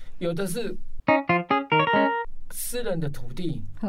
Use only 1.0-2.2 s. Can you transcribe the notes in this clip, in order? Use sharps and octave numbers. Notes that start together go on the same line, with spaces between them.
C#4 D#4
F3 F4
C#4 G#4
D#3 A#4
C#5
A#4
G#3 C#4